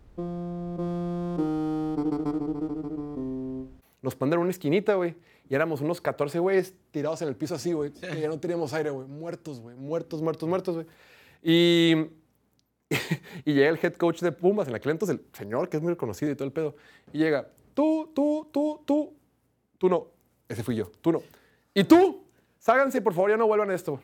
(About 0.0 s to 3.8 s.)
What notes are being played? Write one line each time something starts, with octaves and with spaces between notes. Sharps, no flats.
F3
F3
D#3
D3
D#3
D3
D#3
D3
D#3
D3
D#3
D3
D#3
D3
D#3
D3
D#3
D3
C3